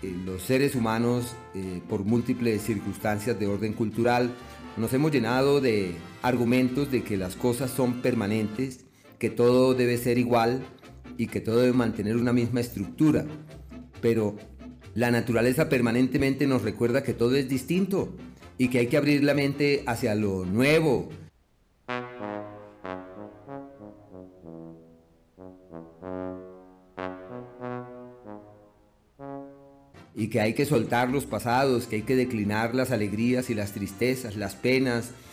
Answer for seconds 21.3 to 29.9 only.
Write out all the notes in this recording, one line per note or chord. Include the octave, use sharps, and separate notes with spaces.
B2
G#2
F#2
G#2
C#3
G#2
F#2
E2
F#2
E2
F#2
F#2
B2
B2
G#2
C#3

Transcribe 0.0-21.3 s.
los seres humanos eh, por múltiples circunstancias de orden cultural nos hemos llenado de argumentos de que las cosas son permanentes, que todo debe ser igual y que todo debe mantener una misma estructura. Pero la naturaleza permanentemente nos recuerda que todo es distinto y que hay que abrir la mente hacia lo nuevo